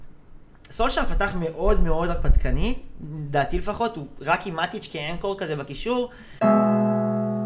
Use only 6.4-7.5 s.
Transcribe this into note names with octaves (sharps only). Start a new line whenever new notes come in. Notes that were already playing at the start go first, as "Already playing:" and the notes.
B2 G#3 E5